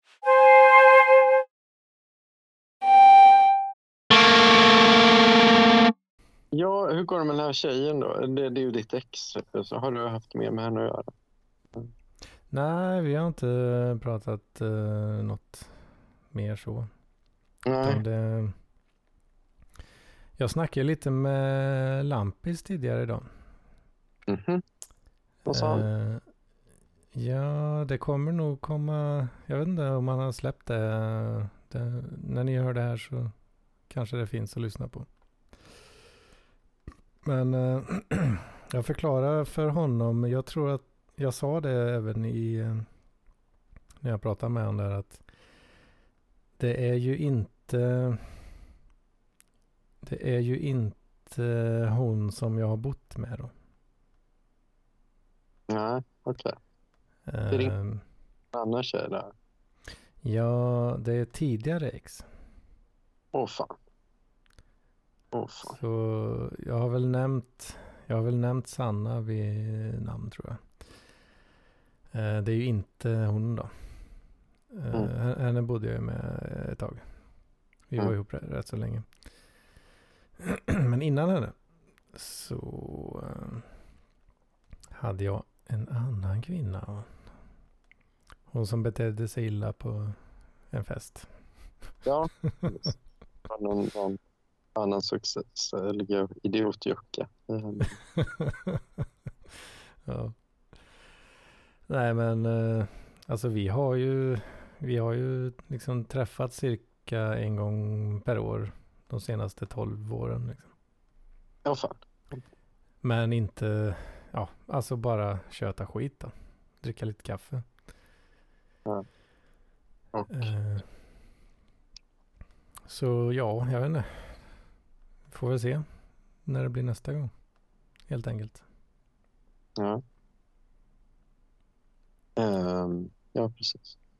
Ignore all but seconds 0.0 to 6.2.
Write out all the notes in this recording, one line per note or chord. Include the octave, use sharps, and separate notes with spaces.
C5 G#5
G5
A3 A#3